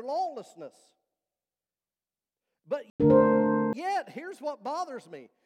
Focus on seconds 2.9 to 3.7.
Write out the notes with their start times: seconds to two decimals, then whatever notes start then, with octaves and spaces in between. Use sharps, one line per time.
3.00 D3 A3 D4 A#4
3.10 C5